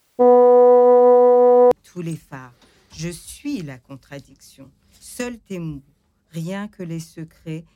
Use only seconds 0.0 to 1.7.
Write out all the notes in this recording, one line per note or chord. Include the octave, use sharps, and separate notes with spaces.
B3